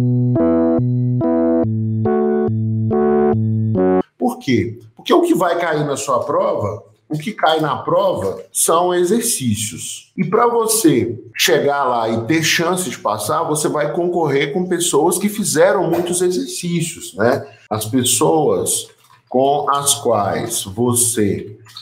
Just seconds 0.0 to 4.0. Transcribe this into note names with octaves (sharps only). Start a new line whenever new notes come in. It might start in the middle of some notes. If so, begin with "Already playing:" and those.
Already playing: B2
B3 E4
B2
B3 E4
A2
A3 F#4
A2
A3 F#4
A2
F#3 C#4 F#4